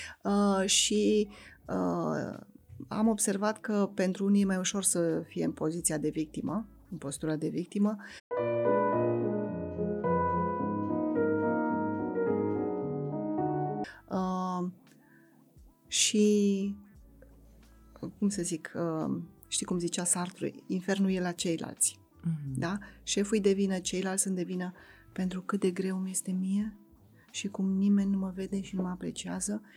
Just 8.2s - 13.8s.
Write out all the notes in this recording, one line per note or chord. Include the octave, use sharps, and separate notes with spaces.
B4
A#2 D5
G#3 D4 B4
A#2 D#5
G#3 D4
F2
F3 G#3
F2 B4
F3 G#3
G#2
F3 A#3 D#4
G#2 A#4
F3 A#3 D#4
G#2
F#3 B3 D4
A#4
G#2 G#4
F#3 B3 D4
D3
G#3 D#4
D3 F#4
G#3 D#4